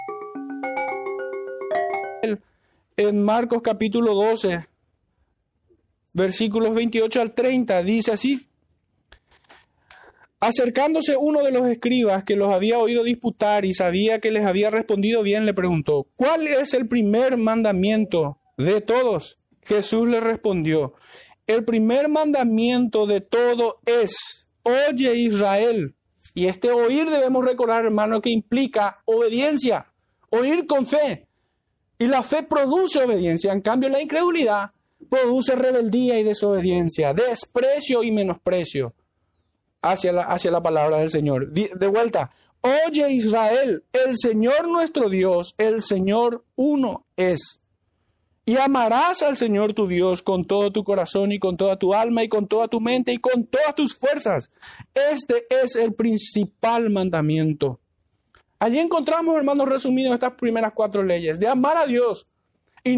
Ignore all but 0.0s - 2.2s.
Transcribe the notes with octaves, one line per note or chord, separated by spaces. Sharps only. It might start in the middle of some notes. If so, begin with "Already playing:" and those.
Already playing: G5
G#4
G#4
C#4
C#4
C5 G5
C5 G#5
G4 G5
G4
C5
G4
C5
G4
D#5
G4 F5
G4 G5
C#5